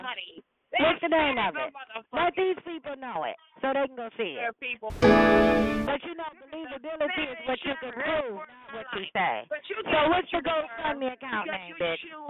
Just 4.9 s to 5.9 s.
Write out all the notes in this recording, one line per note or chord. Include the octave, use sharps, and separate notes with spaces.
E3 A3 B3 D4 G#4